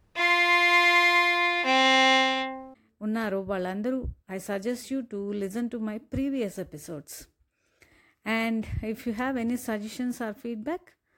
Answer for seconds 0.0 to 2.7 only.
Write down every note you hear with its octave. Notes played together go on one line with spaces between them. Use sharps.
F4 C6
C4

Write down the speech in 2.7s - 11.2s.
ఉన్నారో వాళ్ళందరూ I suggest you to listen to my previous episodes and if you have any suggestions or feedback